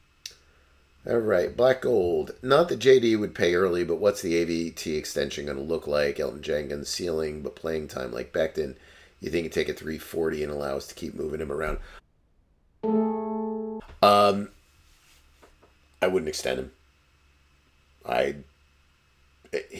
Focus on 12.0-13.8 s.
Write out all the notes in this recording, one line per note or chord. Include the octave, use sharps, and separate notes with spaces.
A3 G#4 A4